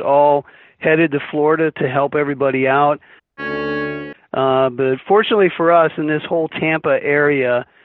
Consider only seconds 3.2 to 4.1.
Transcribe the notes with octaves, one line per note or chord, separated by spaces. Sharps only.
D2 C#4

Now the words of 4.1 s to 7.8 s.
Uh, but fortunately for us in this whole Tampa area,